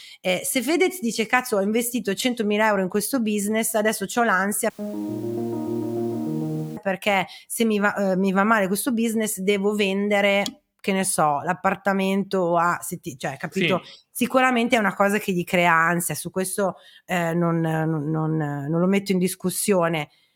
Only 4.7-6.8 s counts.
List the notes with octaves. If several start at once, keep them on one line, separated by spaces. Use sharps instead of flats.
G#3
D#4
A#2
A#2
A#3
D#4
A#2
A#2
A#3
D#4
D#3
D#3
A#3